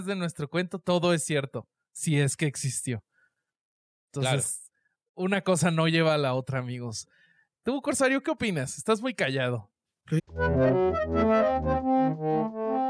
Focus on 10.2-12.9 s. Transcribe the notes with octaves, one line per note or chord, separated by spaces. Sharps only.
E2
B4
C3
C5
F#3 D#5
E2
E5
E2 D#5
A3 E5
C4 E5
D#5
D#2
C4 C5
C4
D#3
D#3
A3
A3
C4